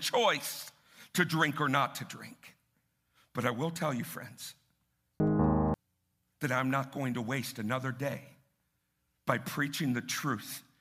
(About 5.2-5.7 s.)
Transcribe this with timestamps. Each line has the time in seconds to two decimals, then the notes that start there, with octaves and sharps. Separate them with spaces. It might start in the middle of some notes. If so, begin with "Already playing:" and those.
Already playing: G#1 D#3 G#3
5.39 D#2